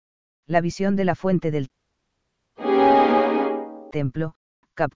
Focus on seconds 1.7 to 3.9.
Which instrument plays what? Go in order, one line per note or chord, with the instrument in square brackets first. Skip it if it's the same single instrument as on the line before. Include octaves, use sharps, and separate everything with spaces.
[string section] A#3 B3 C#4 D#4 G4 G#4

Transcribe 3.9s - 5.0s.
templo, cap